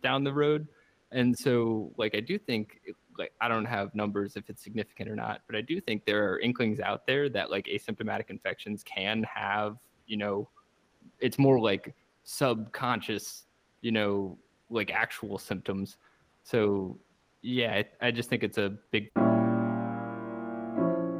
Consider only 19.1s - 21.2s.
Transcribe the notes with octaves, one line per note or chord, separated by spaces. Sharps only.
A#2 G3 C#4 E4
F3 C#4 E4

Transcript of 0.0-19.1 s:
down the road, and so like I do think like I don't have numbers if it's significant or not, but I do think there are inklings out there that like asymptomatic infections can have you know, it's more like subconscious, you know, like actual symptoms. So yeah, I, I just think it's a big